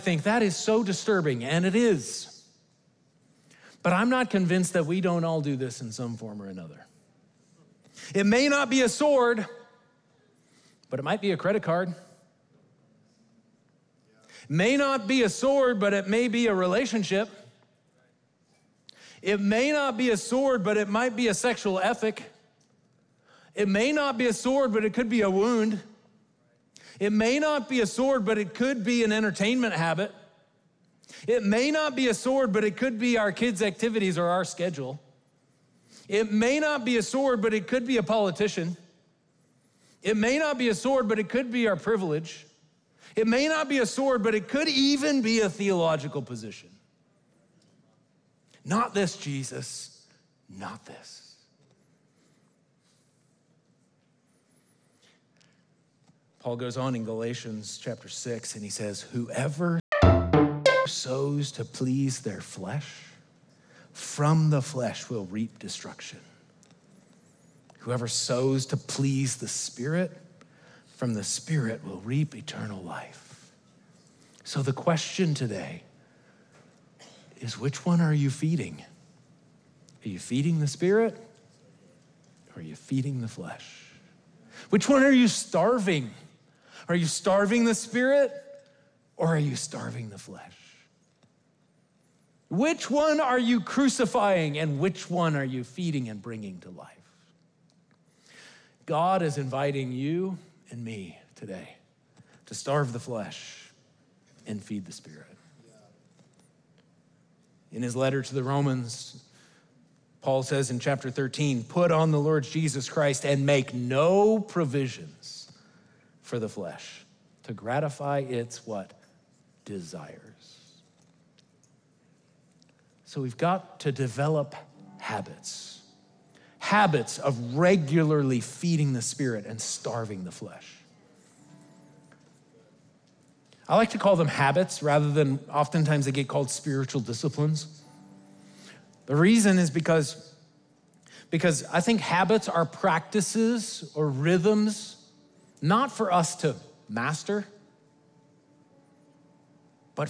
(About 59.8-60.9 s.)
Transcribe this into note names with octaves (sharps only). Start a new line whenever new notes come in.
D5
F2 E5
D3
C5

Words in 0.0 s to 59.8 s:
think that is so disturbing, and it is. But I'm not convinced that we don't all do this in some form or another. It may not be a sword, but it might be a credit card. May not be a sword, but it may be a relationship. It may not be a sword, but it might be a sexual ethic. It may not be a sword, but it could be a wound. It may not be a sword, but it could be an entertainment habit. It may not be a sword, but it could be our kids' activities or our schedule. It may not be a sword, but it could be a politician. It may not be a sword, but it could be our privilege. It may not be a sword, but it could even be a theological position. Not this, Jesus, not this. Paul goes on in Galatians chapter 6 and he says, Whoever